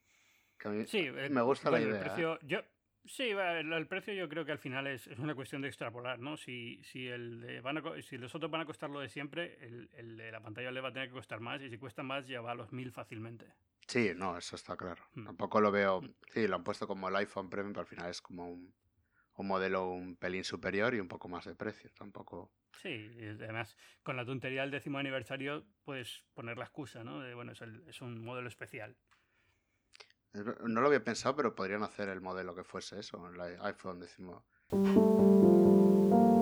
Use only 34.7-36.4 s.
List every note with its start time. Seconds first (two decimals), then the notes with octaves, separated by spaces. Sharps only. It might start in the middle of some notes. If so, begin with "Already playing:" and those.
34.72 G3
34.96 A3
35.19 G3
35.42 F3
35.65 G3
36.11 A#3